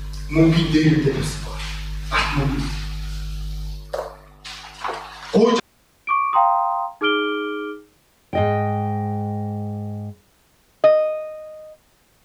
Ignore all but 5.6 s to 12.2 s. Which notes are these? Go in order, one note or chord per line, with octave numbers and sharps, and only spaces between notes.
C#6 D6 D7
F5 G5 A#5 C6 D#6
D#4 G#4 D6 F6 D7 G7
G#2 D#5 G5
D#5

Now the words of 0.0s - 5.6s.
мөнгөний дээрээ тавьсан байна. Ат мөнгө. Гойж